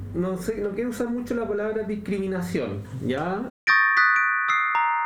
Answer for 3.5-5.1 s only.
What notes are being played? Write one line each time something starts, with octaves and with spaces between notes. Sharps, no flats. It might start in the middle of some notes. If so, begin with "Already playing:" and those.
C#6 D#6 G6 A6 A#6 D7
D#6 F#6 A6 B6
D7
D#6 E6 C7
A#5